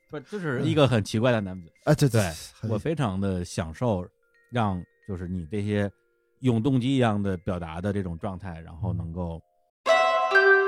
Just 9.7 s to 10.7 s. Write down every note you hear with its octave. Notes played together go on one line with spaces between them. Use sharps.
C5 C#5 E5 F#5
G4 G6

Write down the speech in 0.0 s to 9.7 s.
不就是一个很奇怪的男子。啊，对对我非常的享受让就是你这些永动机一样的表达的这种状态，然后能够